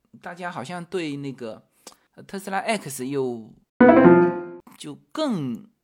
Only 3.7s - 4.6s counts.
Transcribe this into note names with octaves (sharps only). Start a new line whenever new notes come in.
B3
E4
C4
F3